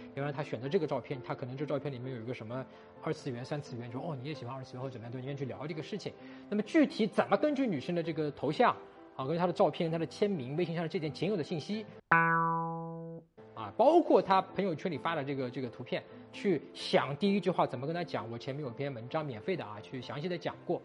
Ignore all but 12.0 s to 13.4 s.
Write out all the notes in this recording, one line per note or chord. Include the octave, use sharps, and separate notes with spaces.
E3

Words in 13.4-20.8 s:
啊，包括她朋友圈里发的这个这个图片，去想第一句话怎么跟他讲？我前面有篇文章免费的啊，去详细的讲过。